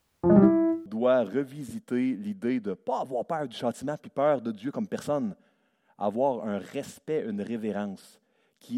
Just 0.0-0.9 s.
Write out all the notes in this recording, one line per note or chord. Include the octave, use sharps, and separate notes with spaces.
F3
G#3
G3
E4